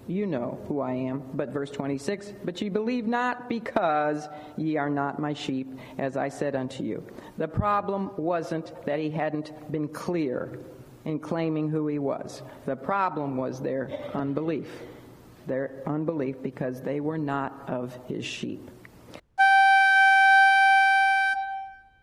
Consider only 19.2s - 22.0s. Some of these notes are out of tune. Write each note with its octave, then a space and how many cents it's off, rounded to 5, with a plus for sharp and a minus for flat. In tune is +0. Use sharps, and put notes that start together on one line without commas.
G5 -15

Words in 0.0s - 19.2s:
You know who I am. But verse 26, but ye believe not because ye are not my sheep, as I said unto you. The problem wasn't that he hadn't been clear in claiming who he was. The problem was their unbelief. Their unbelief because they were not of his sheep.